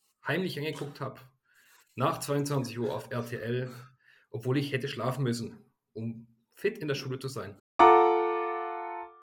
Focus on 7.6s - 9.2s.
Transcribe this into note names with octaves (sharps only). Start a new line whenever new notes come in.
F4 A4 F#5 A#5 D6